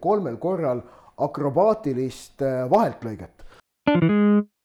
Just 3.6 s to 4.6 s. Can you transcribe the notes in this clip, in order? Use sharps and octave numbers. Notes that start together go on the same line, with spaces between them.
D4
F3
E3
G#3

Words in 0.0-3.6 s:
kolmel korral akrobaatilist äh, vaheltlõiget,